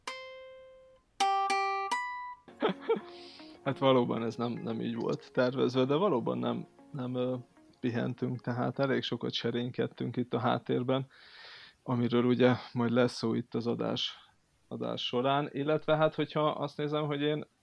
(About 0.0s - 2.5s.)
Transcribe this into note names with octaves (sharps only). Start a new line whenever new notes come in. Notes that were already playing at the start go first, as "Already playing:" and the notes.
C5
G4
G4
B5